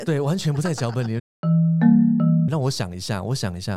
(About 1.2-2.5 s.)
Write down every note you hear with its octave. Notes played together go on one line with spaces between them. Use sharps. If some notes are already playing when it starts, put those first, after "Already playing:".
E3
G3 A#3
E3